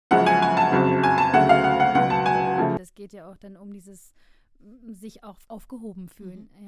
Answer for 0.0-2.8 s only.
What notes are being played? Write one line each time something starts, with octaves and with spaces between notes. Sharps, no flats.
F#1 F#2 C#3 F3 G#3 F#5
G#5
G#5
A5
F#1 F2 C#3 F#3
G#5
A5
D2 C#3 F#3 A3 F#5
F5
F#5
F#5
C#2 B2 F#3 F#5
A5
G#5
C#3 F3 A3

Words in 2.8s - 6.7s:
Es geht ja auch dann um dieses sich auch aufgehoben fühlen, mhm.